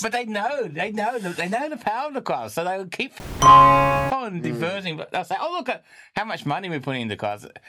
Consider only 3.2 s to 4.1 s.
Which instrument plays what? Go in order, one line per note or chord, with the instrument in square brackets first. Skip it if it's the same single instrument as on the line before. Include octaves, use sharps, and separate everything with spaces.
[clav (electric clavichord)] C#3 [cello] C#4 [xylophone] C6